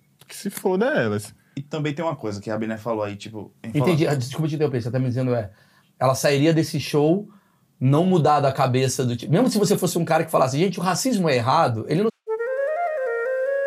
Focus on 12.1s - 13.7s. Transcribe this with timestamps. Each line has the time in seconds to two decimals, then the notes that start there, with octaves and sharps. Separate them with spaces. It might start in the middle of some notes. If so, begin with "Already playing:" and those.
12.28 A4
12.38 A#4
12.47 C5
12.57 C#5
12.67 D#5
12.76 F5
12.87 D#5
12.97 C5
13.07 A#4
13.26 C5
13.46 C#5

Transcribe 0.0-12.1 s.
que se foda elas. E também tem uma coisa que a Abner falou aí, tipo. Entendi. Ah, Desculpa te interromper, você tá me dizendo é. Ela sairia desse show não mudar da cabeça do tipo. Mesmo se você fosse um cara que falasse, gente, o racismo é errado, ele não